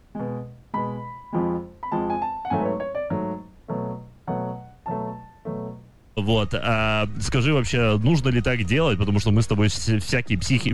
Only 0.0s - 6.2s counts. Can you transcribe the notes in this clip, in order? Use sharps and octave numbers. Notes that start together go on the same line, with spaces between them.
B2 G#3
B2 G#3 B5
F2 F3 G#3
B5
F2 F3 G#3 A5
G#5
A5
F#5
G#2 F#3 A3 G#5
B4
C#5
C#5
D5
G#2 F#3 A3
B2 F#3 A3
B2 F#3 A3 F#5
B2 F#3 A3 A5
B2 F#3 A3